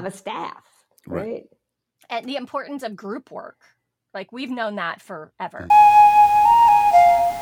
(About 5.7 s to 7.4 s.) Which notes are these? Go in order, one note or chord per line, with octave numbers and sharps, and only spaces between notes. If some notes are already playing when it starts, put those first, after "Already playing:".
Already playing: G#5
A#5
G#5
F5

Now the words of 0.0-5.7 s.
have a staff right? And the importance of group work. Like we've known that forever.